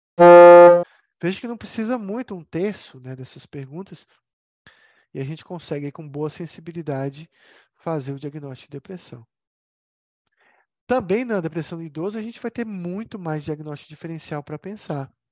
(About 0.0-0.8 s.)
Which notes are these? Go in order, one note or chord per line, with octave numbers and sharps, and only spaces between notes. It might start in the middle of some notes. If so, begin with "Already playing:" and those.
F3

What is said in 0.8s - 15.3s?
Veja que não precisa muito, um terço né, dessas perguntas, e a gente consegue, com boa sensibilidade, fazer o diagnóstico de depressão. Também na depressão do idoso, a gente vai ter muito mais diagnóstico diferencial para pensar.